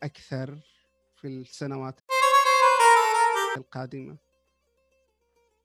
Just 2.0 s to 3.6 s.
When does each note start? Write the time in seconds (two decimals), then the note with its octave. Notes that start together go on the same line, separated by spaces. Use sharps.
2.10 C5
2.22 C#5
2.32 C#5
2.45 C5
2.61 B4
2.79 A#4
2.96 A4
3.13 A#4
3.35 G4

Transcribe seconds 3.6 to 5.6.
القادمة؟